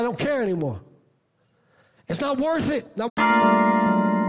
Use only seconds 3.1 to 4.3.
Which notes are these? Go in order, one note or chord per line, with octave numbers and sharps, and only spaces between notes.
A3 D4 F4 A#4 D5 F5
A#3
G3 A3
F#3 G#3